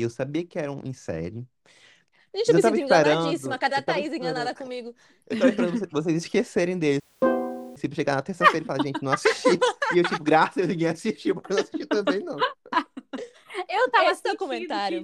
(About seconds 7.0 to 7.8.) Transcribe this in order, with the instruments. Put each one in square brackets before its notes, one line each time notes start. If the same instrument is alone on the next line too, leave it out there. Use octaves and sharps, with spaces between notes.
[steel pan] B3 E4 G4 C5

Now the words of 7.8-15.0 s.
Tipo, chegar na terça-feira e falar, gente, não assisti. E eu, tipo, graças a Deus, ninguém assistiu, eu não assisti também, não. Eu tava Esse documentário.